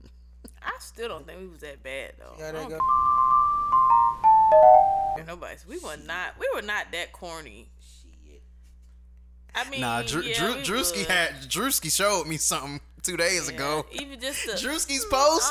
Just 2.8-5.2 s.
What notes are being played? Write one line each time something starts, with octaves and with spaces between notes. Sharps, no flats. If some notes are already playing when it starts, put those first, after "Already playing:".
Already playing: C6
D6
D6
C6
D6
C6
A#5
A5
D#5
F#5
G5